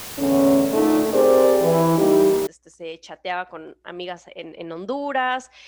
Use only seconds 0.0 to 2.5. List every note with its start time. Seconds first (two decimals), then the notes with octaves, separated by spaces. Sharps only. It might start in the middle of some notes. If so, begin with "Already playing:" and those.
0.19 E2 A2 D3 C#4
0.73 A#2 D3 A3 D#4
1.13 C4 G4 G#4 A#4 C5 D5
1.61 E3 E4
1.98 G3 A#3 D#4 E4 G4